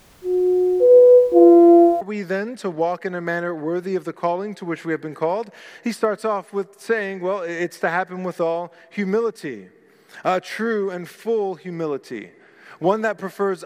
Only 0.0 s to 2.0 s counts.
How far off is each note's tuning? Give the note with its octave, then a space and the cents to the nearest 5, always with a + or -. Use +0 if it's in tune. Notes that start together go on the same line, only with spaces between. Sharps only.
F#4 -30
B4 +5
F4 -35